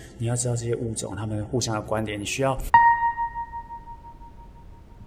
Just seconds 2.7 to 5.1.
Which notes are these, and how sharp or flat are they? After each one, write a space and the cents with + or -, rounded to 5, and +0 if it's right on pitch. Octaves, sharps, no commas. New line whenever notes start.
A#5 +5